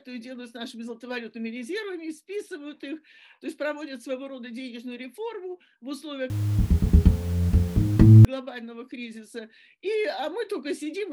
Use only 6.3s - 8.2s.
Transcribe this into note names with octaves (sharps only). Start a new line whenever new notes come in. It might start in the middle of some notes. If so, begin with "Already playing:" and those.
Already playing: G#2
F2
E2
F2
E2
F2
F2
G#2
A2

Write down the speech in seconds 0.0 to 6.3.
то и делают с нашими золотовалютными резервами, списывают их, то есть проводят своего рода денежную реформу в условиях